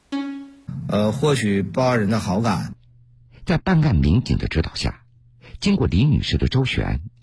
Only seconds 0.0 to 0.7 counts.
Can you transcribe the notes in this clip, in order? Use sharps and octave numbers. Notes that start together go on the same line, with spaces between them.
C#4